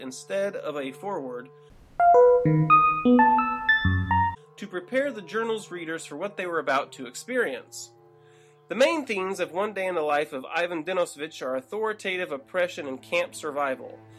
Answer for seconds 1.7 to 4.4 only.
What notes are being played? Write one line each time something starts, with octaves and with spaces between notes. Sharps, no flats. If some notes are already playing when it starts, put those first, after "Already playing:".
F5
B4
D#3
D#6
B3
A5
E6
A6
F#2
A#5